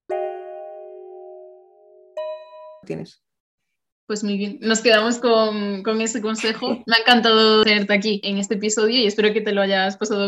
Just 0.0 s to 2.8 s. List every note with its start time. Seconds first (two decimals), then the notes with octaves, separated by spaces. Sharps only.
0.09 F#4 G#4 D#5 F5 G5
2.17 D#5 B5